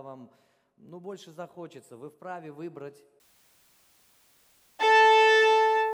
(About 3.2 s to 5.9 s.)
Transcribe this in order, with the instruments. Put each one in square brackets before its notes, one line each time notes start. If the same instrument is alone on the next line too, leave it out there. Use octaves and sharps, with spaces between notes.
[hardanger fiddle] A4 A5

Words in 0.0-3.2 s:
вам ну, больше захочется. Вы вправе выбрать